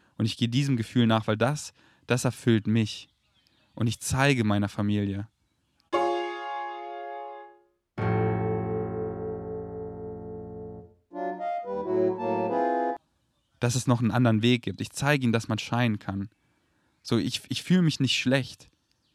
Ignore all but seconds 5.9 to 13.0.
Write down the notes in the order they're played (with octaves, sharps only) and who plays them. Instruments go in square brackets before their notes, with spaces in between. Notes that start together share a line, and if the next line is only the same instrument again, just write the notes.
[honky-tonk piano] F4 G#4 C#5
[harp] A1 F2
[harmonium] F#3 D4 F4
D#5 F5
D#2 G3 B4
A2 F#3 E4 F#4
A2 F#3 A#3 A5
C4 E4 F4 G#4 B4 C5